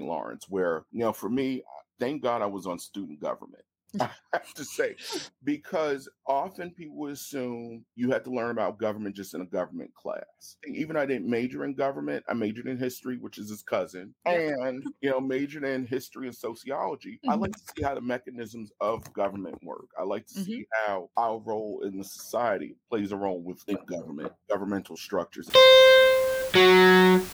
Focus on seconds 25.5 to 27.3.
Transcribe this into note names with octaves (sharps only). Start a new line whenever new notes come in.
C5
F#3